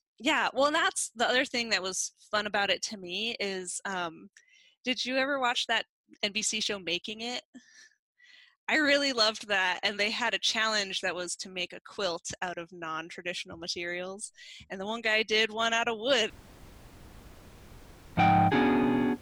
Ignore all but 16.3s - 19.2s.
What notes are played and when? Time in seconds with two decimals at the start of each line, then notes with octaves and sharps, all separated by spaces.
18.17 G#2 F3 D#4 F#5 G5
18.52 B3 C#4 D4 F#4 G#4